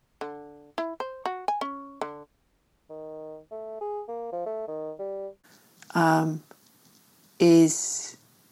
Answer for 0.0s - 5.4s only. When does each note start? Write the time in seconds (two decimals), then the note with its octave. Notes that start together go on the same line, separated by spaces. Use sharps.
0.21 D3
0.78 E4
1.00 C5
1.26 F#4
1.48 G#5
1.61 C#4
2.01 D3
2.90 D#3
3.52 A3
3.81 G#4
4.09 A#3
4.33 F3
4.46 A3
4.68 D#3
4.99 G3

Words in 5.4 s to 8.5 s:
um, is